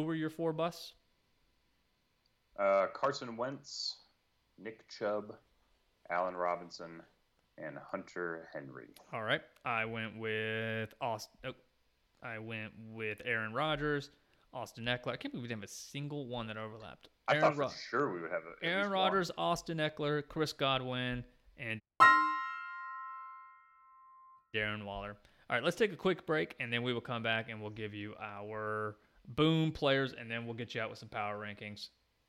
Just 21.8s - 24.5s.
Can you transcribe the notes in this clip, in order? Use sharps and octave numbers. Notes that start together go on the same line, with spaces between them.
C6 E6 F6 A#6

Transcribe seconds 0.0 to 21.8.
were your four busts? Uh, Carson Wentz, Nick Chubb, Allen Robinson, and Hunter Henry. All right, I went with Austin. Oh, I went with Aaron Rodgers, Austin Ekeler. I can't believe we didn't have a single one that overlapped. I Aaron thought for sure we would have a, Aaron one. Rodgers, Austin Ekeler, Chris Godwin, and